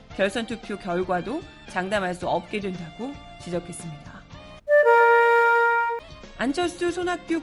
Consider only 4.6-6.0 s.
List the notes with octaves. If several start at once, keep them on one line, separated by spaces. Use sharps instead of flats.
D5
A#4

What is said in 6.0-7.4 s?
안철수, 손학규